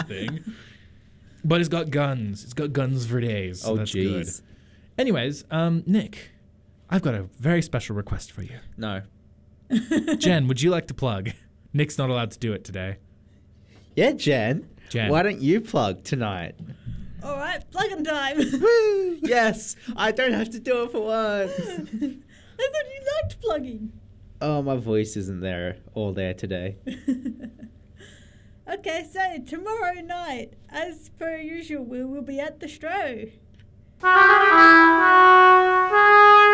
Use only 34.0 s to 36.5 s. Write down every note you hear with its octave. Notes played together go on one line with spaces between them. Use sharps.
F#4
G4
G#4
G4
E4
F#4
G#4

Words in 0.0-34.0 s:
thing. But it's got guns. It's got guns for days. So Oh, that's jeez. good. Anyways, um, Nick, I've got a very special request for you. No. Jen, would you like to plug? Nick's not allowed to do it today. Yeah, Jen. Jen. Why don't you plug tonight? All right, plug-in time. Woo! Yes, I don't have to do it for once. I thought you liked plugging. Oh, my voice isn't there all there today. Okay, so tomorrow night, as per usual, we will be at the Stro.